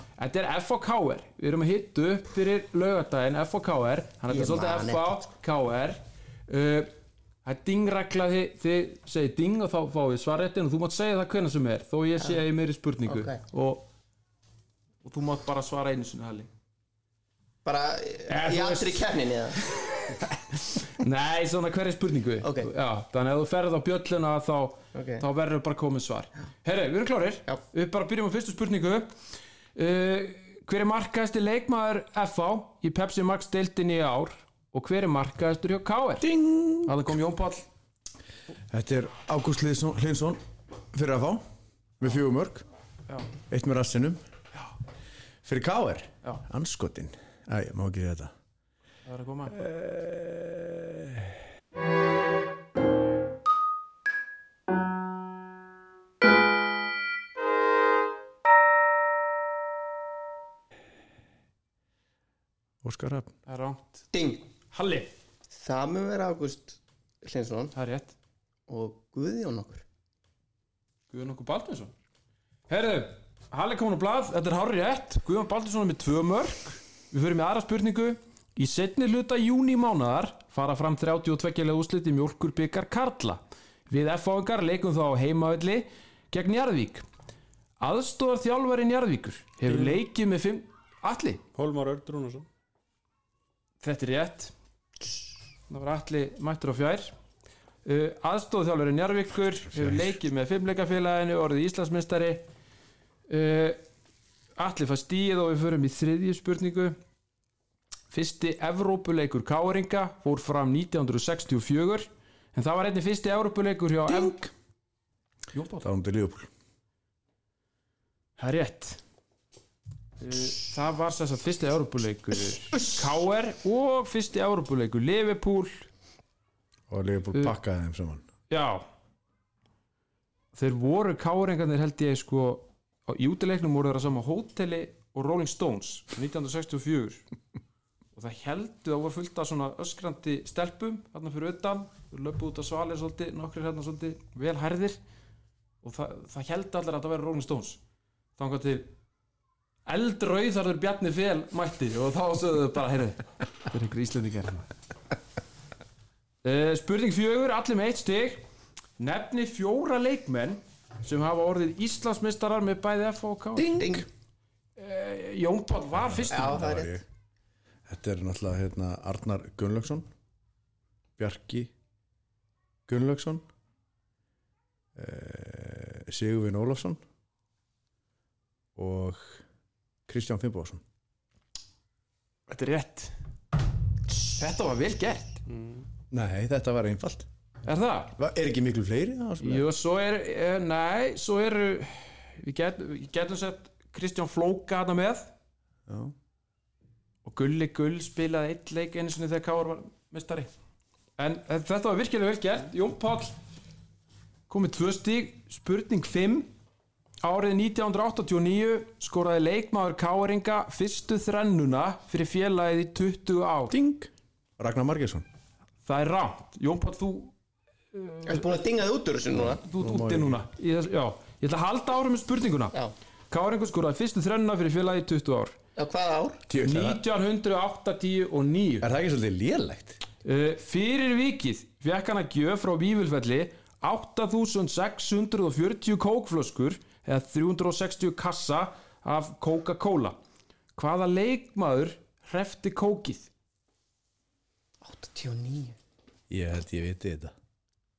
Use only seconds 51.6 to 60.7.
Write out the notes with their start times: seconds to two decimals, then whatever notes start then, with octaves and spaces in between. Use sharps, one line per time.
51.75 E3 G4 B4 C#5
52.75 D#2 A#2 D#3 C4 C5
53.46 D#6
54.06 G#6
54.68 F#3
56.22 G#3 F4 B4 F6 B6 D7
57.38 D#4 G#4 A#4 C5
58.45 D5 A#5 E6 A#6 D7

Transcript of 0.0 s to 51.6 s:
þetta er FOKR við erum að hitta upp fyrir laugardaginn FOKR, hann er Ég svolítið FOKR uh, það er dingregla þið, þið segir ding og þá fáið svarréttin og þú mátt segja það hvernig sem er, þó ég sé í meiri spurningu. Ok. og, og þú mátt bara svara einu sinni halli. Bara í þú allri veist- kefninni eða Nei, svona hverja spurningu Ok. Já, þannig að þú ferð á bjölluna þá, Ok. þá verður bara komið svar Herri, við erum klárir Já. Við bara byrjum á fyrstu spurningu uh, Hver er markaðasti leikmaður FH í Pepsi Max deildinni í ár og hver er markaðastur hjá KR? Ding! Það kom Jón Páll þetta er Ágúst Hlinsson fyrir fá með fjögur mörg Já. eitt með rassinum fyrir Káir Já. anskotin, æ, má ekki þetta Það er að koma.